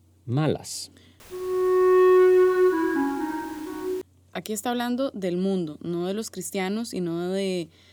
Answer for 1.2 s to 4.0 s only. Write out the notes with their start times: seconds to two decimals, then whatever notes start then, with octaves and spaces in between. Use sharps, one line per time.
1.31 F#4
2.72 E4
2.95 C#4
3.19 D#4
3.66 F#4